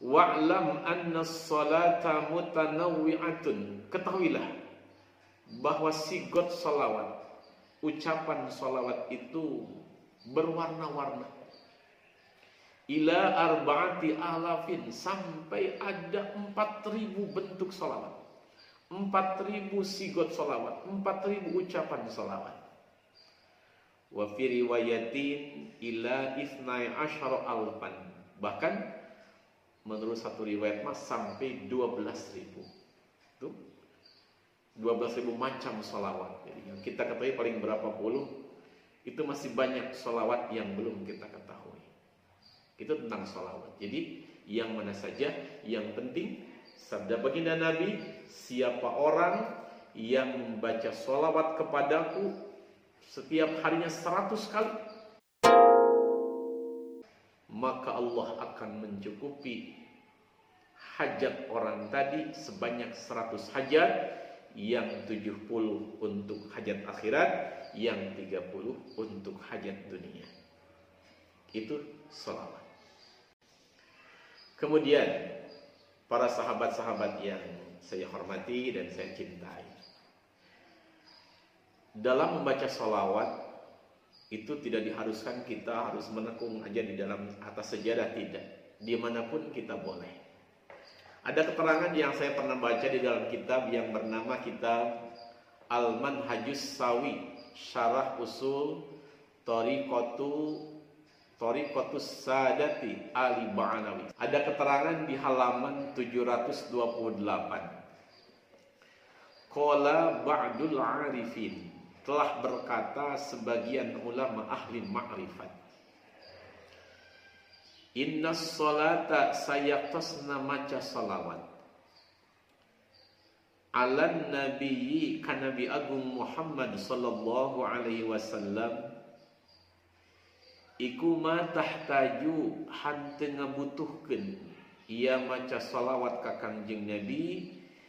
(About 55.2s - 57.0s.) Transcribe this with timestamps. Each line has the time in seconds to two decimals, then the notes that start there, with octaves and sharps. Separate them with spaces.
55.43 A#3 C4 E4 F4 G#4 A#4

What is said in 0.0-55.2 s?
wa'lam anna salata mutanawwi'atun. Ketahuilah bahwa sigot salawat ucapan salawat itu berwarna-warna ila arba'ati alafin sampai ada 4000 bentuk salawat. 4000 sigot solawat 4000 ucapan solawat wa fi riwayatin ila isnai asyara alfan. Bahkan menurut satu riwayat mas sampai 12.000 tuh. 12.000 macam solawat jadi yang kita ketahui paling berapa puluh itu masih banyak solawat yang belum kita ketahui itu tentang solawat jadi yang mana saja yang penting Sabda baginda Nabi, siapa orang yang membaca solawat kepadaku setiap harinya seratus kali,